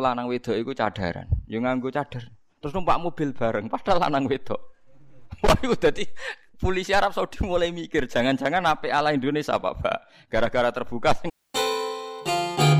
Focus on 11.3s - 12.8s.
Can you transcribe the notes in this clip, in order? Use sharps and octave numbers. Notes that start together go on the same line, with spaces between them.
C4 A4 B4
F3 F4
D2 B2 F4 G#4 G5